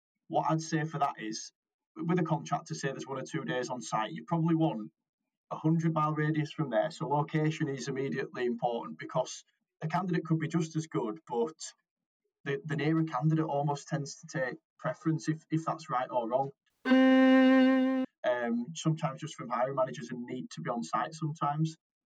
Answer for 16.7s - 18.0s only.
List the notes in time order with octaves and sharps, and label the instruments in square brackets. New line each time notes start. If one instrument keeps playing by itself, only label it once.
[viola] C4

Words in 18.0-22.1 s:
Um, sometimes just from hiring managers and need to be on site sometimes.